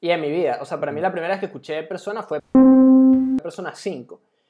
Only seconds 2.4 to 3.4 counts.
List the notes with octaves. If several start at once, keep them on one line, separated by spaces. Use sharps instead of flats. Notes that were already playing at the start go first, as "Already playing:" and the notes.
C4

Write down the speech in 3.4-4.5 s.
Persona 5.